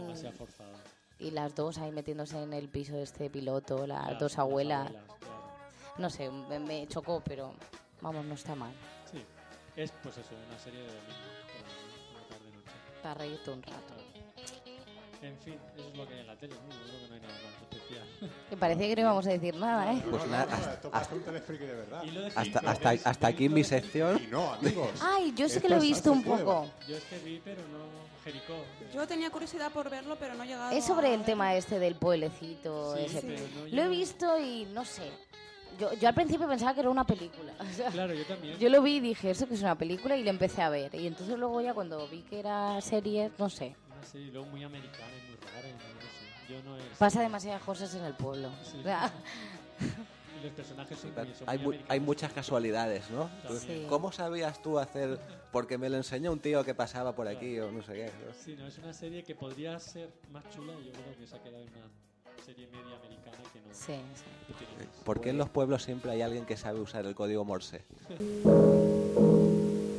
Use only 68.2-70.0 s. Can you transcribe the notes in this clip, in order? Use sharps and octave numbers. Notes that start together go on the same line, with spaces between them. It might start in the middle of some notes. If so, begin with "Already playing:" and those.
Already playing: G#3
E3 G#3 D#4 A#4 C#5
E3 G#3 D#4 A#4 C#5